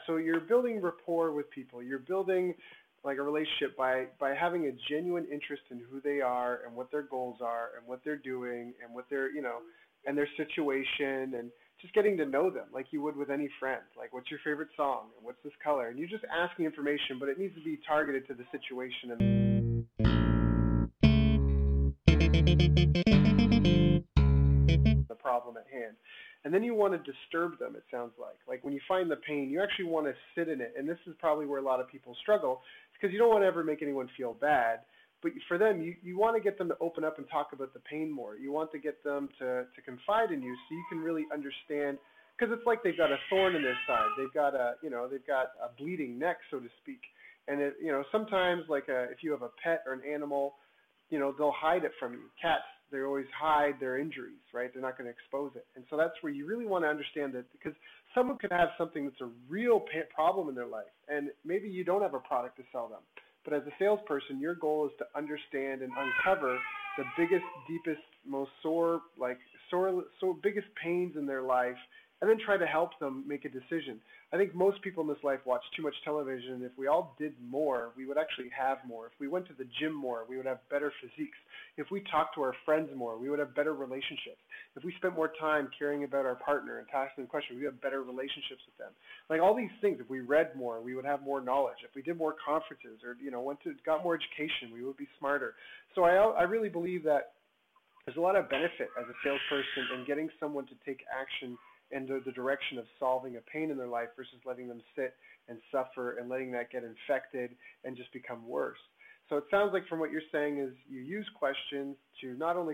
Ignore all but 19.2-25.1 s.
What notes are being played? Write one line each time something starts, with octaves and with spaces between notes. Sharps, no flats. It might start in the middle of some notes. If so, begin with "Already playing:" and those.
Already playing: A#1 A#2 G3
A#1 A2
C#2 C#3 A3
D2 D3 E3
E3
E3
F3
F3
F3
F3
A3
G1 G2 D3 G3
A3
A#3
A#3
F3
C#2 C#3
E3
A3